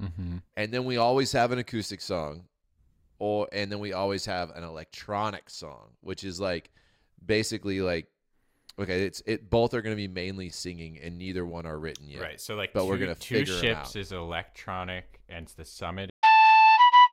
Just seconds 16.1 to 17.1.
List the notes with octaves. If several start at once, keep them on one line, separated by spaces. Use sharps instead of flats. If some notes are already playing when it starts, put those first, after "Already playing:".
A5
B5
B5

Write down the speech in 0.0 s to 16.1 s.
Mm-hmm. and then we always have an acoustic song or and then we always have an electronic song which is like basically like okay it's it both are going to be mainly singing and neither one are written yet Right. So like, But two, we're gonna two figure 'em ships is electronic, and the summit